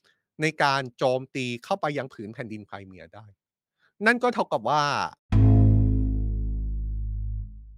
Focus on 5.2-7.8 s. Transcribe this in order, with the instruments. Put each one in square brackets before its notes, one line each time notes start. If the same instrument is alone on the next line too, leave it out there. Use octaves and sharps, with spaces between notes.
[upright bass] G#1 E4